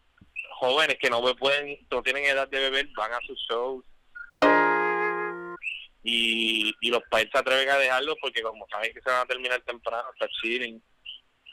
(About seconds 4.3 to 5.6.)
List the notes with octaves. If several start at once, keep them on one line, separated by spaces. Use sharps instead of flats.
F3 D4 G#4 A#4 C5 D#5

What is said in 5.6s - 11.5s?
y, y los países se atreven a dejarlos porque como saben que se van a terminar temprano, está chilling.